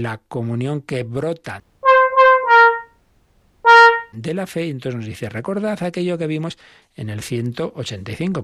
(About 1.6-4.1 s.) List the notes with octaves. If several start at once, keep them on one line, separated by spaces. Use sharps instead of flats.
C5
C5
A#4
A#4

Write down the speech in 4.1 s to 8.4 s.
de la fe, y entonces nos dice, recordad aquello que vimos en el 185,